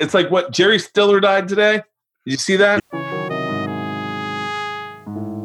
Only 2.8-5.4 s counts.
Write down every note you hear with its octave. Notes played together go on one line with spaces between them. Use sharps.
C#3 E3 C#5
D#3 F#3
C3 D#3 D#5
G#2
G#4
G#2
A2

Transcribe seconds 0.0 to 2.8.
It's like what Jerry Stiller died today. Did you see that?